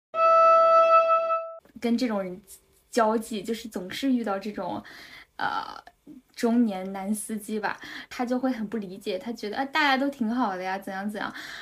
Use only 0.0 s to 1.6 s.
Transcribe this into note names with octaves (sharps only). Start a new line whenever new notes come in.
E5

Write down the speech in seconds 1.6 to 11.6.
跟这种人。交际就是总是遇到这种，呃，中年男司机吧，他就会很不理解，他觉得啊，大家都挺好的呀，怎样怎样。